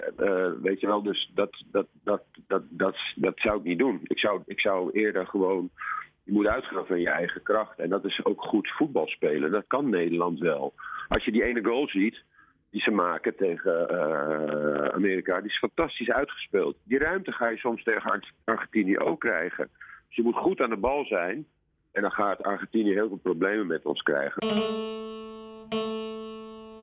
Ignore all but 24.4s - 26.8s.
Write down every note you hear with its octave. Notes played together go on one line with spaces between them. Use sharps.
A3
G#3
A3
A3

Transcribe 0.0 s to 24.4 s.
Weet je wel, dus dat, dat, dat, dat, dat, dat zou ik niet doen. Ik zou, ik zou eerder gewoon. Je moet uitgaan van je eigen kracht. En dat is ook goed voetbal spelen. Dat kan Nederland wel. Als je die ene goal ziet die ze maken tegen Amerika, die is fantastisch uitgespeeld. Die ruimte ga je soms tegen Argentinië ook krijgen. Dus je moet goed aan de bal zijn. En dan gaat Argentinië heel veel problemen met ons krijgen.